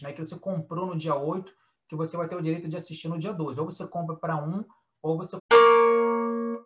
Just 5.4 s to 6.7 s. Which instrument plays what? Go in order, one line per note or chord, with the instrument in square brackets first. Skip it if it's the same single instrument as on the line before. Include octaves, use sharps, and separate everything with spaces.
[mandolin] A#3 C#5 D6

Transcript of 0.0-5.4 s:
né? Que você comprou no dia 8, que você vai ter o direito de assistir no dia 12. Ou você compra para um, ou você